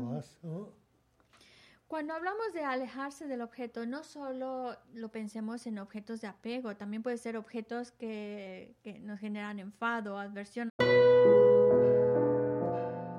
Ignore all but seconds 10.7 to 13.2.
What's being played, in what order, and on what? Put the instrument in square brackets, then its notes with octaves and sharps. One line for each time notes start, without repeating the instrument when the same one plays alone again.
[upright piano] B2 [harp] B4
[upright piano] G#3
B2
D4
F3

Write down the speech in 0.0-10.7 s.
Cuando hablamos de alejarse del objeto, no solo lo pensemos en objetos de apego, también puede ser objetos que, que nos generan enfado, aversión.